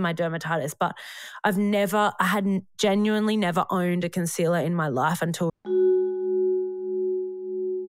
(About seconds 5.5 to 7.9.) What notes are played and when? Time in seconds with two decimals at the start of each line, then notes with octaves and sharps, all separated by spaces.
5.65 G#3 F#4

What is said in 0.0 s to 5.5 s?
my dermatitis, but I've never, I had genuinely never owned a concealer in my life until